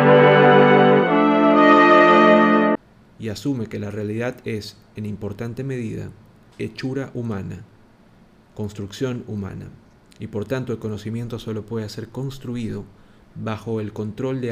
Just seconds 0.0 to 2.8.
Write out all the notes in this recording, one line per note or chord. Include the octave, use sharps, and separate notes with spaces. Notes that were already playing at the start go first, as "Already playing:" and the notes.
Already playing: D3 G3 B3
F#5
F3 A3 D4 E5
D#5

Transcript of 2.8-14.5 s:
y asume que la realidad es, en importante medida, hechura humana, construcción humana, y por tanto el conocimiento solo puede ser construido bajo el control de